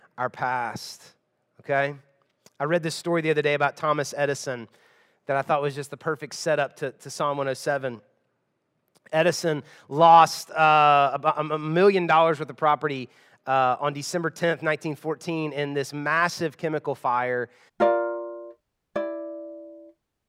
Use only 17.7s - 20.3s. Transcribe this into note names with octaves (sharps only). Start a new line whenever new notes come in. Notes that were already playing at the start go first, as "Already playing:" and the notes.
F4 A#4 D5
E4 D5